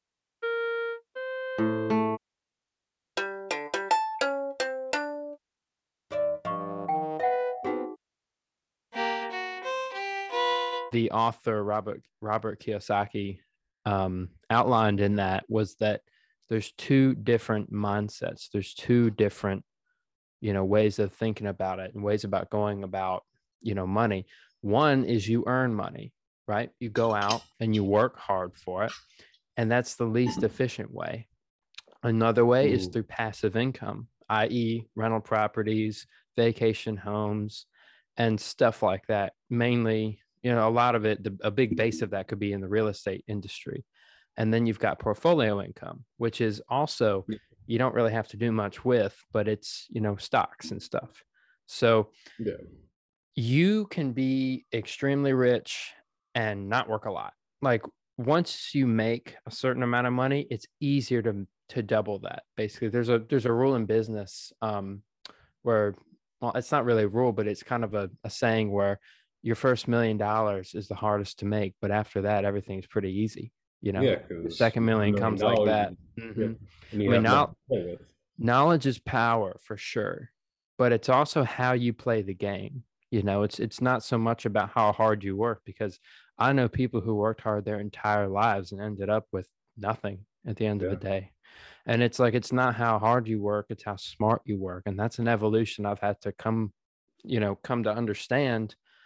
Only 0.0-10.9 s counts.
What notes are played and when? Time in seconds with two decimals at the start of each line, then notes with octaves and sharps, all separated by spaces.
0.43 A#4
1.16 C5
1.58 A2
1.90 A3
3.17 G3
3.51 D3
3.74 G3
3.91 A5
4.21 C#4
4.60 C4
4.93 D4
6.11 D#2 D5 E5
6.45 G2 F3 D#5 C#6
6.88 D#3 G5
7.20 B4 D#5 E5 F#5
7.64 B3 C4 D#4 F4 F#4 G#4
8.93 A#3 G4
9.31 F#4
9.64 C5
9.93 G4
10.29 F4 B4